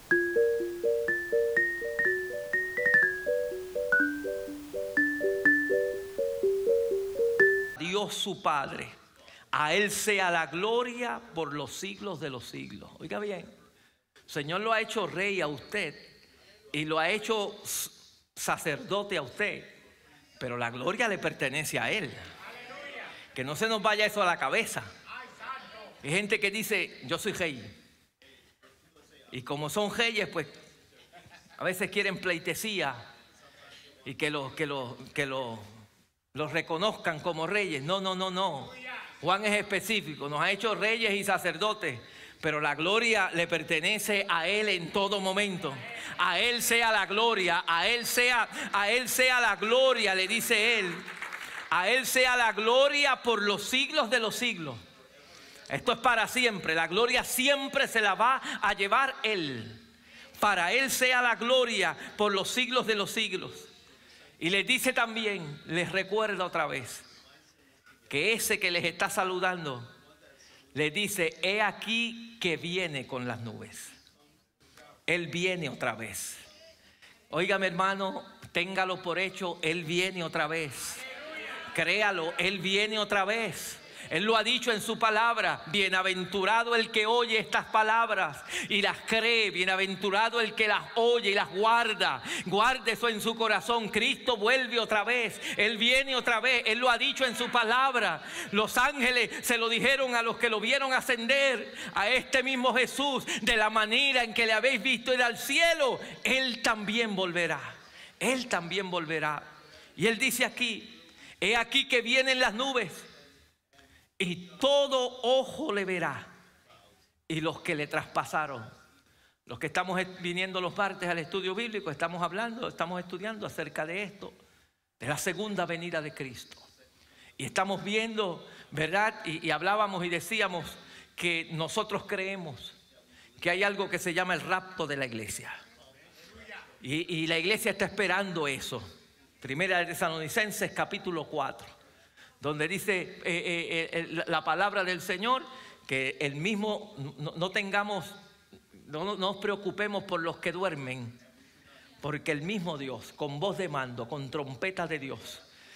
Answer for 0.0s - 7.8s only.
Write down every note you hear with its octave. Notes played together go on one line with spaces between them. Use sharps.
F4 G#6
A#4 D5
F4
A#4 D5
F4 A6
A#4 D5
F4 A#6
A#4 D5
A#6
F#4 A6
B4 D5
F#4 A#6
B4 D5 B6
A#6
A6
F#4 G#6
B4 D5
F#4
B4 D5
F#6
D4 G6
G4 B4 D5
D4
G4 B4 D5
D4 A6
G4 B4 D5
D4 A6
G4 B4 D5
G4
A#4 C#5
G4
A#4 C#5
G4
A#4 C#5
G4 A6